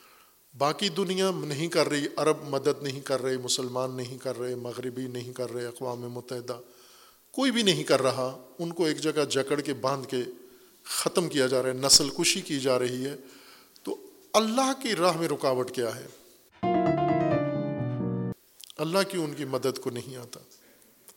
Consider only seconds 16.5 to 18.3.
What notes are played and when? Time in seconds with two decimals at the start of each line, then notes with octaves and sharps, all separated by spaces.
16.63 F#3 F4 F5
16.66 A#3
16.74 E4 E5
16.86 D3 E4 E5
16.97 F4 F5
17.08 F3 A#3 E4 E5
17.20 D#4 D#5
17.31 C#3 D4 D5
17.54 E3 G#3
17.78 B2
18.00 F#3 A#3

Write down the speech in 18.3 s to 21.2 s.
اللہ کی ان کی مدد کو نہیں آتا۔